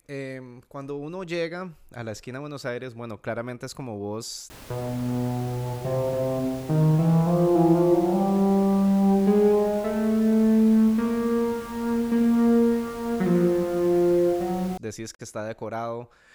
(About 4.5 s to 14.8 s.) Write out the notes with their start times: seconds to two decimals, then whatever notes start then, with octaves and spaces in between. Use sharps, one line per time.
4.70 B2
5.85 C3
6.13 C3
6.69 D#3
6.99 E3
7.27 F3
7.55 E3
7.74 F3
7.94 F#3
8.13 G3
9.27 G#3
9.84 A3
10.98 A#3
12.12 A#3
13.20 F#3
13.26 F3
14.40 F#3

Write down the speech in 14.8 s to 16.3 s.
decís que está decorado,